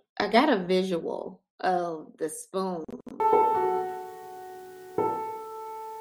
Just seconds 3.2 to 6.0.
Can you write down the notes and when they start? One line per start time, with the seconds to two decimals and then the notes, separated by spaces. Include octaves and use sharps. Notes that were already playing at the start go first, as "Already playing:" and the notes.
Already playing: G#4 A4
3.33 A4
3.55 F#4
4.98 A4